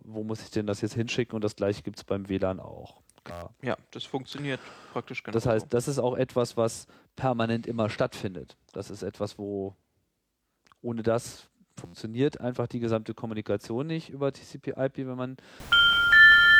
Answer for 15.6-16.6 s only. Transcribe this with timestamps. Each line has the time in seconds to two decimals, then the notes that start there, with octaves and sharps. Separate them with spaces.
15.72 F6 G7
15.93 F6
16.12 F6 A6
16.32 F6